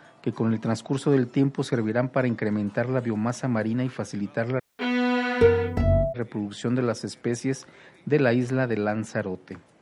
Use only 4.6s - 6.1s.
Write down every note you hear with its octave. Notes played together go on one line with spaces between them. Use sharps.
B3
F#2 E3 A#4
F#1 F2 E5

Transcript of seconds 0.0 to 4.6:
que con el transcurso del tiempo servirán para incrementar la biomasa marina y facilitar la